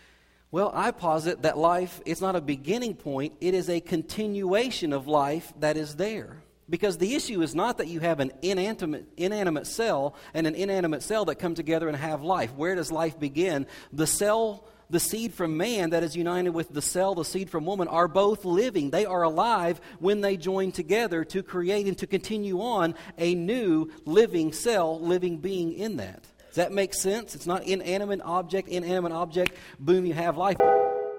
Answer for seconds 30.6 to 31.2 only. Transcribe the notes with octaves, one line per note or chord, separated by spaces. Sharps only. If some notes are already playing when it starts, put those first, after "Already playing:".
Already playing: G#4 B4 E5 G5